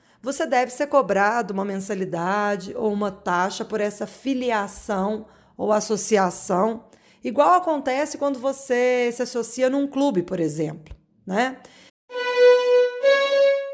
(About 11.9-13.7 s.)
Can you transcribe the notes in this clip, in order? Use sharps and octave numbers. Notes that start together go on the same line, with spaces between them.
B4
C#5